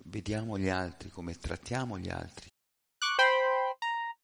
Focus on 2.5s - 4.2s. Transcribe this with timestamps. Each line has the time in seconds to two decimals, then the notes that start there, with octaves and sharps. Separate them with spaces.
3.02 C#6 D6 F#6
3.19 C5 G5 B5 C6
3.82 A#5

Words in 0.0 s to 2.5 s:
vediamo gli altri, come trattiamo gli altri,